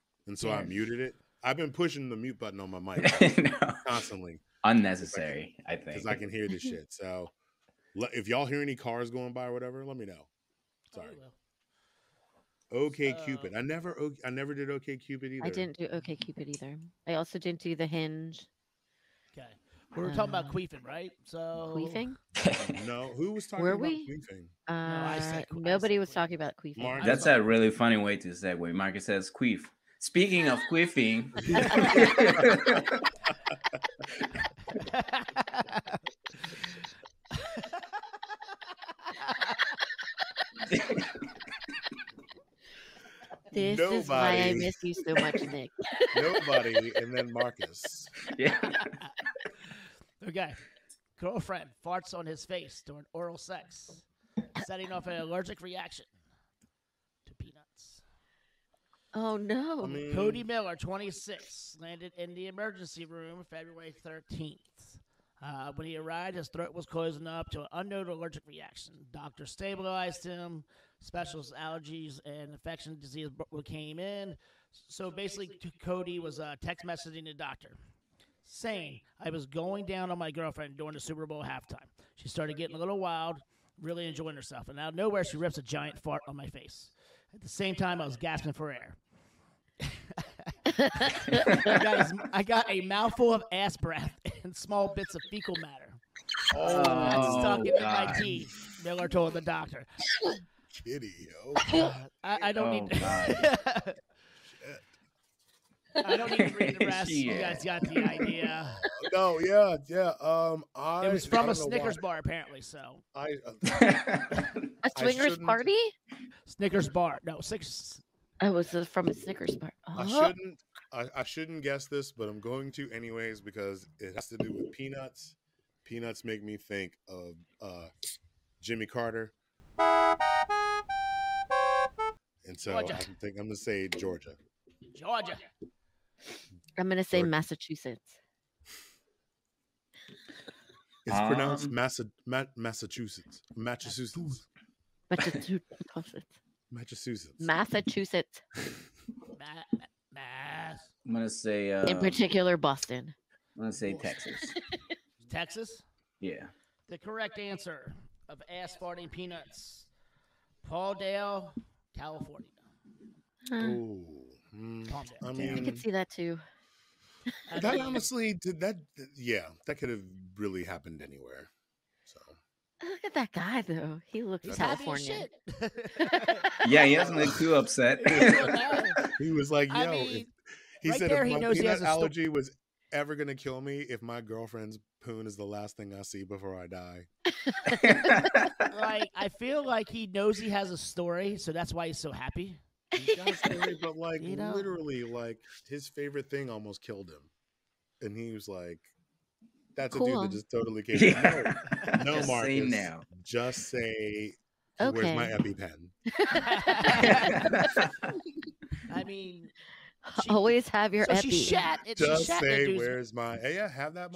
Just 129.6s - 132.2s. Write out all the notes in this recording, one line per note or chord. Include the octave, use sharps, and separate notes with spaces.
E4 G#4 E5 F#5
D#5 F#5 G5 A#5
G#4 G#5
G5
C5 C#5 G5
A4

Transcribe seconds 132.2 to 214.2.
and so Georgia. I think I'm gonna say Georgia. Georgia. I'm gonna say Georgia. Massachusetts. It's pronounced Um, Massa, Ma- Massachusetts, Massachusetts, Massachusetts. Massachusetts. Massachusetts. Ma- Ma- Mass. I'm gonna say. Uh, In particular, Boston. I'm gonna say Texas. Texas. Yeah. The correct answer of ass farting peanuts. Palmdale, California. Huh. Ooh, mm, Calm down. I I mean, could see that too. I that honestly did that. Yeah, that could have really happened anywhere. So Look at that guy though. He looks he's happy as California. shit. Yeah, he doesn't look too upset. he was like, "Yo," I if- mean, he right said, there, if he my knows he peanut has a sto- allergy was ever gonna kill me, if my girlfriend's poon is the last thing I see before I die." like I feel like he knows he has a story, so that's why he's so happy. He's got a story, but like You know? literally, like his favorite thing almost killed him, and he was like, "That's a dude that just totally came." Yeah. No, no, Just say Marcus. now. Just say, Okay. "Where's my EpiPen?" I mean, She- Always have your so epi. she shat. It, she Just shat say, the "Where's my?" Hey, yeah, have that.